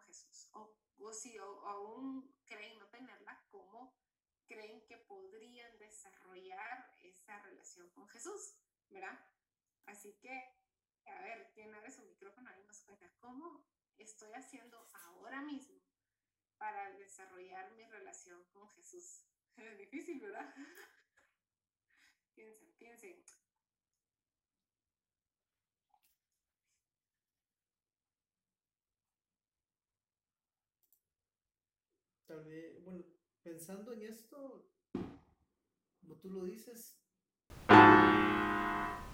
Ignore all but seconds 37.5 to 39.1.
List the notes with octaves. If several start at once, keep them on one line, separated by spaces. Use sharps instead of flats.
A#1 G#2 F#4 A5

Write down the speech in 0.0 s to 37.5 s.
Jesús? O, si aún creen no tenerla, ¿cómo creen que podrían desarrollar esa relación con Jesús? ¿Verdad? Así que, a ver, ¿quién abre su micrófono y nos cuenta cómo estoy haciendo ahora mismo para desarrollar mi relación con Jesús? Es difícil, ¿verdad? piensen, piensen. Tal vez, bueno, pensando en esto, como tú lo dices,